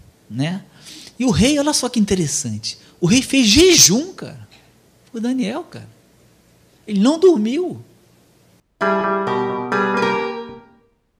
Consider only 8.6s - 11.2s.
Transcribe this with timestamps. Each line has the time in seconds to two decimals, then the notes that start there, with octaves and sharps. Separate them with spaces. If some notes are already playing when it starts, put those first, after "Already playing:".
8.81 G3 E4 G#4
9.04 G3
9.27 B2 G4 A#4
9.50 B2
9.72 G3 G#4 B4
9.94 A#3 B4
10.02 G4 A#4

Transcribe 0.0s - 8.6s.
né? E o rei, olha só que interessante. O rei fez jejum, cara. O Daniel, cara. Ele não dormiu.